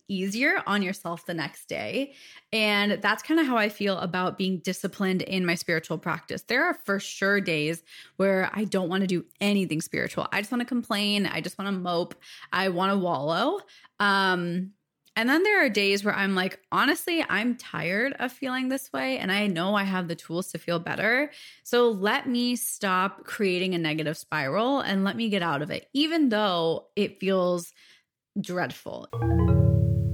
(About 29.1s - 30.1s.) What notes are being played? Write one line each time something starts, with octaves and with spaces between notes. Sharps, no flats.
A#2
E2
F3
G#2
C#3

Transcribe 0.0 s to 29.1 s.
easier on yourself the next day. And that's kind of how I feel about being disciplined in my spiritual practice. There are for sure days where I don't want to do anything spiritual. I just want to complain, I just want to mope, I want to wallow. Um and then there are days where I'm like, honestly, I'm tired of feeling this way. And I know I have the tools to feel better. So let me stop creating a negative spiral and let me get out of it, even though it feels dreadful